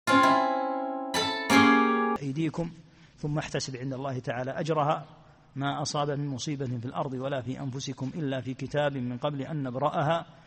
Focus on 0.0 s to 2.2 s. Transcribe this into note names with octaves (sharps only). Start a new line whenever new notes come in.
C4 C#4 F4
E4
A4 A5 B5
A#3 C#4 G4 G#4 C6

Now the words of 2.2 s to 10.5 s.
أيديكم. ثم احتسب عند الله تعالى أجرها. ما أصاب من مصيبة في الأرض ولا في أنفسكم إلا في كتاب من قبل أن نبرأها.